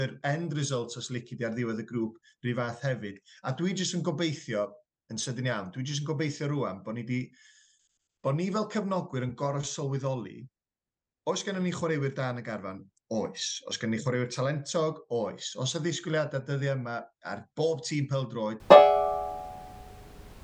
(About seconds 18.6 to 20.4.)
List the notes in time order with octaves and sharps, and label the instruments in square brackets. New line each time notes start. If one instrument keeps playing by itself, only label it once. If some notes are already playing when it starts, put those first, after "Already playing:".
[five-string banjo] G#4 D5 E5 F#5